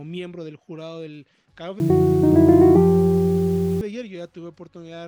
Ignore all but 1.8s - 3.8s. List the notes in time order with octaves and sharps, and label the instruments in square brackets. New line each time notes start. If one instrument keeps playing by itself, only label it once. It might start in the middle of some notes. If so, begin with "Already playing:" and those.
Already playing: [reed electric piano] D3 F3 E4
F#2 F#4
D#4
F#2 E4
F4
F#4
F3 G4